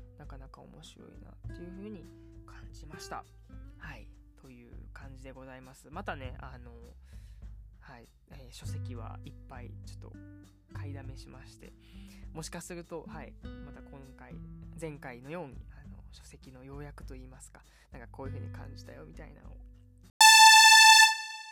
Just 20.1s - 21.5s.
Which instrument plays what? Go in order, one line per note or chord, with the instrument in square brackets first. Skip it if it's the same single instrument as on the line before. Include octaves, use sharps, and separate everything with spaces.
[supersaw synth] A5